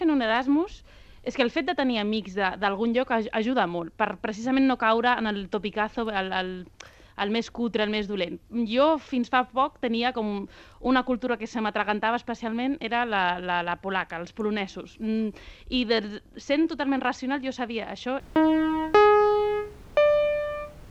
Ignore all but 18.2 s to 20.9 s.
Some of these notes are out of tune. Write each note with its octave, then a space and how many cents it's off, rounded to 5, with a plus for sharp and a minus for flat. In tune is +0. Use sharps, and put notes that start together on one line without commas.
D#4 +20
G#4 +5
D5 +10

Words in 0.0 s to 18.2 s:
fet un Erasmus, és que el fet de tenir amics d'algun lloc aj- ajuda molt, per precisament no caure en el topicazo, el, el, el més cutre, el més dolent. Jo fins fa poc tenia com una cultura que se m'atragantava especialment, era la, la, la polaca, els polonesos. Mm, I de, sent totalment racional jo sabia, això